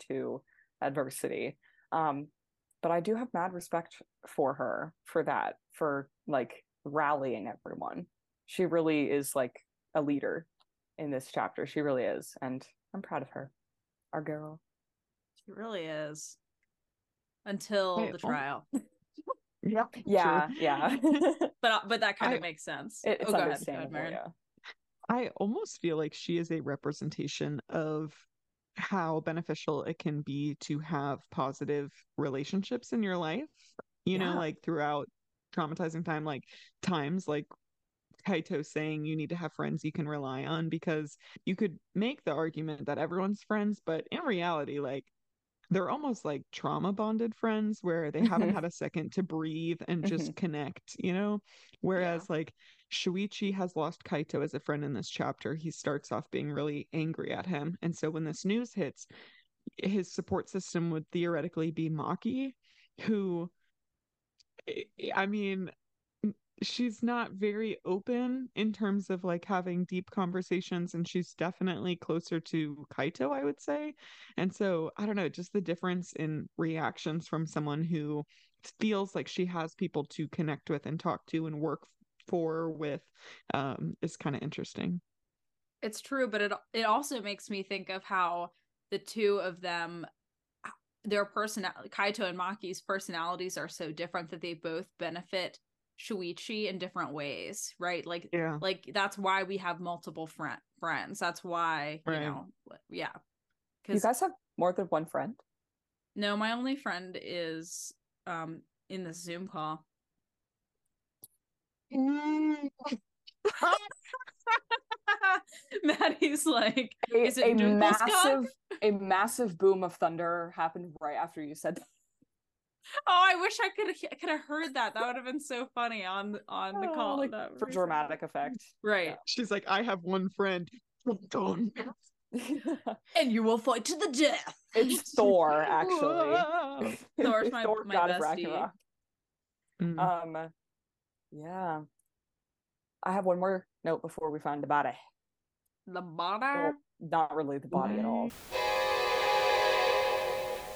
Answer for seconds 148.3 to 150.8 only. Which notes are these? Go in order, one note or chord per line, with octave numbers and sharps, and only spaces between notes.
F#4 G#4 B4 C5 D5 D#5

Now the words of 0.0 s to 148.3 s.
to adversity. Um, but I do have mad respect for her for that, for like rallying everyone. She really is like a leader in this chapter. She really is. And I'm proud of her. Our girl. She really is. Until Wait, the oh. trial. Yeah. Yeah, yeah. But uh, but that kind I- of makes sense. it's oh, go ahead, go ahead, understandable. Marin. yeah. I almost feel like she is a representation of how beneficial it can be to have positive relationships in your life. You know, like throughout traumatizing time, like times like Kaito saying you need to have friends you can rely on because you could make the argument that everyone's friends, but in reality, like they're almost like trauma bonded friends where they haven't had a second to breathe and just mm-hmm. connect, you know? Whereas like Shuichi has lost Kaito as a friend in this chapter. He starts off being really angry at him. And so when this news hits, his support system would theoretically be Maki, who I mean, she's not very open in terms of like having deep conversations and she's definitely closer to Kaito, I would say. And so, I don't know, just the difference in reactions from someone who feels like she has people to connect with and talk to and work for with um is kind of interesting. It's true, but it it also makes me think of how the two of them their personality Kaito and Maki's personalities are so different that they both benefit Shuichi in different ways, right? Like Yeah. like that's why we have multiple friend friends. That's why, Right. you know, yeah. Because You Cuz guys have more than one friend? no, my only friend is um in the Zoom call. Maddie's like, A, Is it a Dimples cock? massive a massive boom of thunder happened right after you said that. Oh, I wish I could have could have heard that. That would have been so funny on on the Oh, call. like, That for was- dramatic effect. right? She's like, I have one friend. And you will fight to the death. it's Thor, actually. Whoa. Thor's my- Thor, my God bestie. Ragnarok. Mm. Um, yeah. I have one more note before we find the body. The body. Well, not really the body at all.